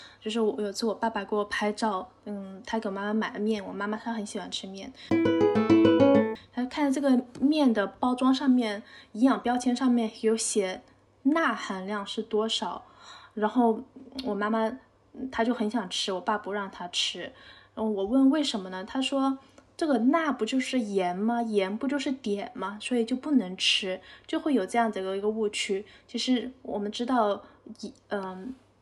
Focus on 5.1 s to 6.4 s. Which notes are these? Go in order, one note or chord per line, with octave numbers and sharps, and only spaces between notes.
E4
B4
G#4
A3
E4
B4
C#4
A3